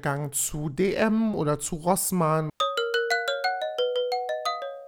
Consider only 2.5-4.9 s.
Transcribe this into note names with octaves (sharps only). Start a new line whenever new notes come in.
C#5 D#6
A#4 F6
A#4 F#6
F5 F#6
C#5 F6
F#5 F#6
D#5
B4
B4
F#5
D#5
F5 D#6
C#5